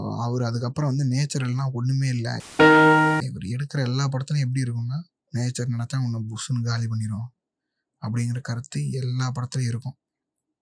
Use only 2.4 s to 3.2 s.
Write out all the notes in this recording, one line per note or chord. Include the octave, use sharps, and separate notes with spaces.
D#3 A#4